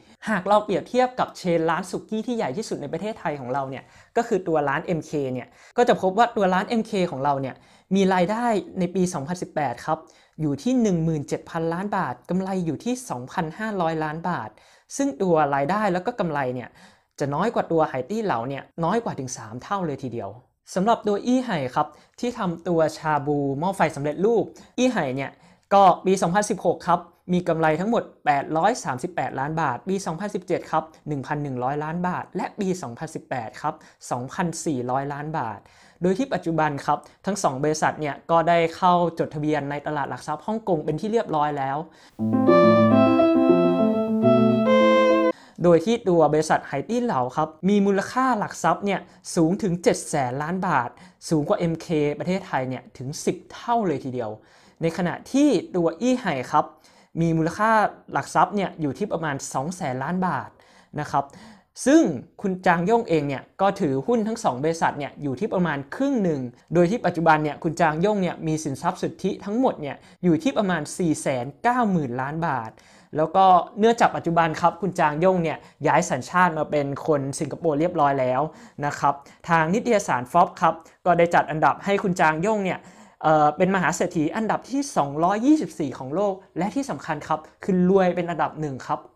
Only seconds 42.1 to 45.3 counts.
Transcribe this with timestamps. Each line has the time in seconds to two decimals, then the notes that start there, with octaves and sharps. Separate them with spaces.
42.19 A2
42.33 C4
42.48 F3 D5
42.62 A2
42.76 A2
42.91 C4 E5
43.06 E4
43.21 E4
43.35 C4 E5
43.49 F3
43.64 C4
43.79 A3
43.93 A3
44.07 A3
44.23 B2 E5
44.37 A3
44.52 A3
44.66 A3 C5
44.80 E4
44.95 A3
45.10 E4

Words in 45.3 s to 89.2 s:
โดยที่ตัวบริษัทไหตี้เหลาครับมีมูลค่าหลักทรัพย์เนี่ย สูงถึง 7 แสนล้านบาท สูงกว่า MK ประเทศไทยเนี่ยถึง 10 เท่าเลยทีเดียว ในขณะที่ตัวอี้ไห่ครับมีมูลค่า หลักทรัพย์เนี่ยอยู่ที่ประมาณ 2 แสนล้านบาท นะครับซึ่ง คุณจางย่งเองเนี่ยก็ถือหุ้นทั้ง 2 บริษัทเนี่ยอยู่ที่ประมาณครึ่งหนึ่ง โดยที่ปัจจุบันเนี่ยคุณจางย่งเนี่ยมีสินทรัพย์สุทธิทั้งหมดเนี่ยอยู่ที่ประมาณ 4 9 0 0 0 0 ล้านบาท แล้วก็เนื่องจากปัจจุบันครับคุณจางย่งเนี่ยย้ายสัญชาติมาเป็นคนสิงคโปร์เรียบร้อยแล้วนะครับทางนิตยสารฟอบครับก็ได้จัดอันดับให้คุณจางย่งเนี่ยเเป็นมหาเศรษฐีอันดับที่ 224 ของโลก และที่สำคัญครับคือรวยเป็นอันดับหนึ่งครับ